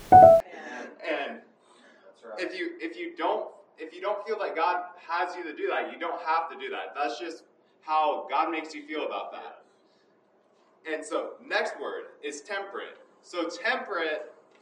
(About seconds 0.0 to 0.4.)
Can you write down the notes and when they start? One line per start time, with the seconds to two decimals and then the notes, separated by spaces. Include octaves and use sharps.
0.12 F#5
0.22 E5